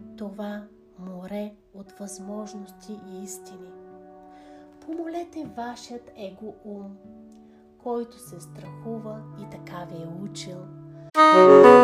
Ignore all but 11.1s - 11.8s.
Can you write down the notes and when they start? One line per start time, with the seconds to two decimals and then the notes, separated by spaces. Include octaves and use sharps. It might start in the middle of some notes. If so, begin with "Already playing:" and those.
11.15 D#4
11.30 F#3
11.46 C#3
11.61 B3